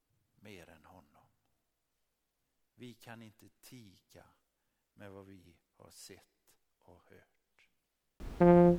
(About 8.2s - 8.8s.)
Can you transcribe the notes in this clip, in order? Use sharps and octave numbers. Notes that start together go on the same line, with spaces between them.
F3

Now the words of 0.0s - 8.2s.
mer än honom. Vi kan inte tiga med vad vi har sett och hört.